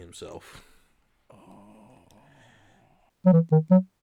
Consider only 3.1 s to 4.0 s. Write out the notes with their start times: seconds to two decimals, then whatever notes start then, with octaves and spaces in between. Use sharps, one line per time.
3.26 F#3
3.33 E3
3.52 D#3
3.71 F#3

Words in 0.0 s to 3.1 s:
himself. Oh,